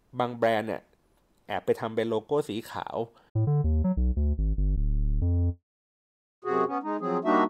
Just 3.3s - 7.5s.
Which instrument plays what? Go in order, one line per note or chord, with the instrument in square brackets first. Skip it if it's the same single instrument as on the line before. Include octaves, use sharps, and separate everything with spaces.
[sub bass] A2
D3
D#2
F#3
B1
D2
G#1
G1
D1
F2
[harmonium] F#2 C3 F#4 G#4
B3 C#4
G#3 D#4
F3 F#3 C4 G#4
G3 A#3 D4 D#4 F#4 E5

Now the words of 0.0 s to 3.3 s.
บางแบรนด์เนี่ยแอบไปทำเป็นโลโก้สีขาว